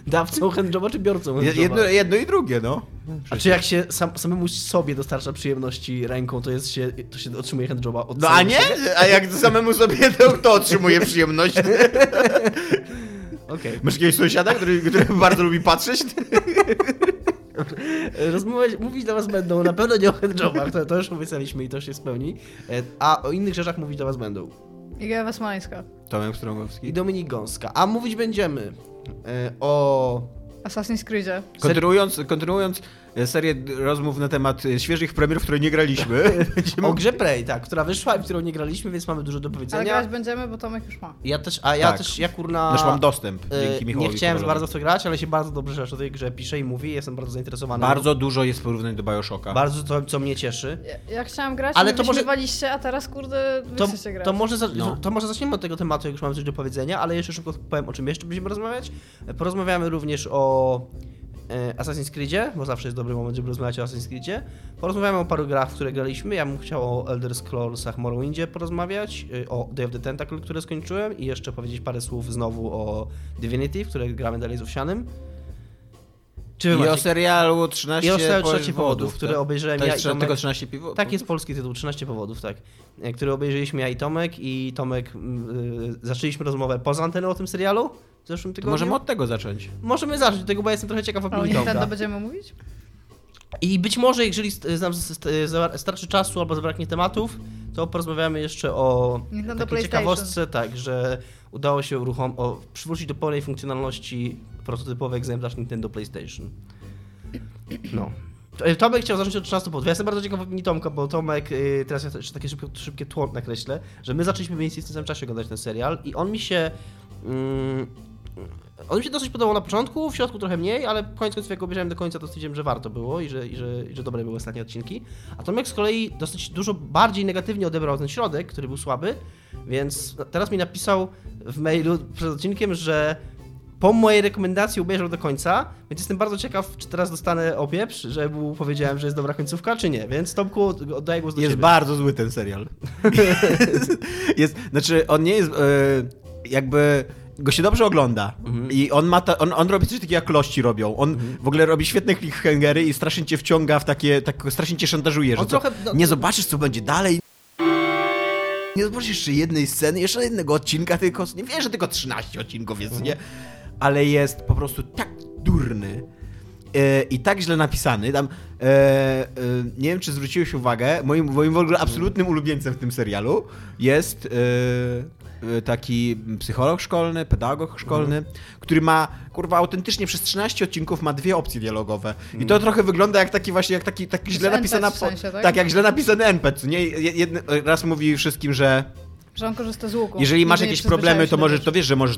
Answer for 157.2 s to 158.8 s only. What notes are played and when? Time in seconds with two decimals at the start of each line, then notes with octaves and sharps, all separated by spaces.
157.59 E4 F4 G4 D5 F#5 G5 C#6